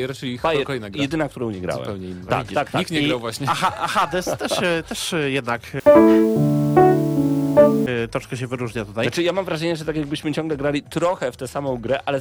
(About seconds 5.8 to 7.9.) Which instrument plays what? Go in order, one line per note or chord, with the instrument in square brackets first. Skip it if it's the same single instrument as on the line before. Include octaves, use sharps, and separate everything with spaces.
[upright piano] D4
[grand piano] A3 [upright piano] E4
[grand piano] D3
[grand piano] E4 [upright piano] F#4
[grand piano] C#4
[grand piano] A3 [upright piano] D4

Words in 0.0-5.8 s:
Czyli Fire, kolejna gra. jedyna, którą nie grałem. Zupełnie inna. Tak, Nikt- tak, tak. Nikt nie grał właśnie. A Hades też, e, też e, jednak